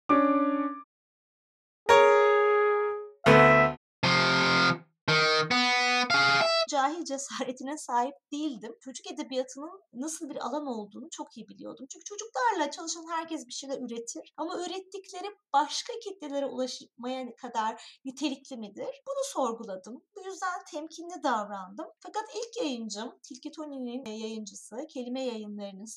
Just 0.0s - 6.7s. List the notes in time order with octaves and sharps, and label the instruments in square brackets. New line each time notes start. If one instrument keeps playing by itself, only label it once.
[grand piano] C#4 D4 D6
[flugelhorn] G#4 [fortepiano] A#4 C#5
[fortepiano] D2 A3 B3 [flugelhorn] E5
[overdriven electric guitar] C3 F3
D#3
B3
G#4 F5
E5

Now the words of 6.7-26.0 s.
cahil cesaretine sahip değildim. Çocuk edebiyatının nasıl bir alan olduğunu çok iyi biliyordum. Çünkü çocuklarla çalışan herkes bir şeyler üretir. Ama ürettikleri başka kitlelere ulaşmaya kadar nitelikli midir? Bunu sorguladım. Bu yüzden temkinli davrandım. Fakat ilk yayıncım Tilki Tony'nin yayıncısı, kelime yayınlarının